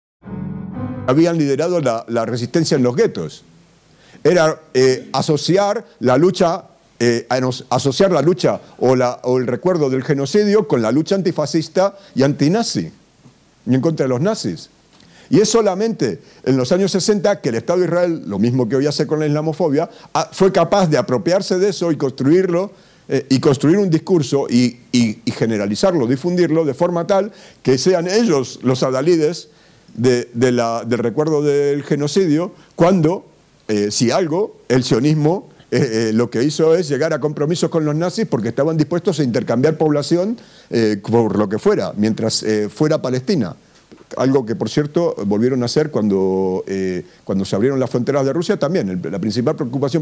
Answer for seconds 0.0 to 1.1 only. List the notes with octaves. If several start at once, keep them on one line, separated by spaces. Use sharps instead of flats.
G1 D2 B2 F#3 G#3
G1 C#2 G#2 C3 B3 C4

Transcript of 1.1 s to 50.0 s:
habían liderado la, resistencia en los guetos. Era eh, asociar la lucha eh, asociar la lucha o, o el recuerdo del genocidio con la lucha antifascista y antinazi, y en contra de los nazis. Y es solamente en los años 60 que el Estado de Israel, lo mismo que hoy hace con la islamofobia, fue capaz de apropiarse de eso y construirlo eh, y construir un discurso y, generalizarlo, difundirlo de forma tal que sean ellos los adalides de, del recuerdo del genocidio, cuando, eh, si algo, el sionismo eh, lo que hizo es llegar a compromisos con los nazis porque estaban dispuestos a intercambiar población por lo que fuera, mientras fuera Palestina. Algo que, por cierto, volvieron a hacer cuando, cuando se abrieron las fronteras de Rusia también. la principal preocupación